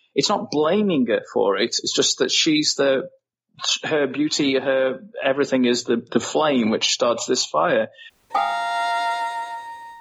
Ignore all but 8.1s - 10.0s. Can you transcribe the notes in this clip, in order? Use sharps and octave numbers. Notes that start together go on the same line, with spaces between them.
F5 G5 G#5 A#5 D#6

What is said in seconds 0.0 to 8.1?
it's not blaming her for it. It's just that she's the her beauty, her everything is the, the flame which starts this fire.